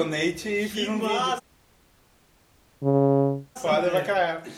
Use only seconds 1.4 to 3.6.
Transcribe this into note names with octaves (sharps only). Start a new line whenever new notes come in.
C#3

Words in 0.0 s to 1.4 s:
donate e fiz um vídeo.